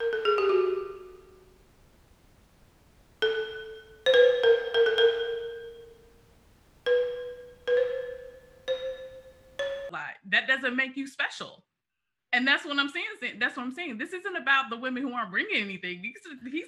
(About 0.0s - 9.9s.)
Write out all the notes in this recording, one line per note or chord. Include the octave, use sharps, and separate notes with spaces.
A#4
A4
G#4
G4
F#4
A4
C5
B4
A#4
A#4
A4
A#4
B4
B4
C5
C5
C#5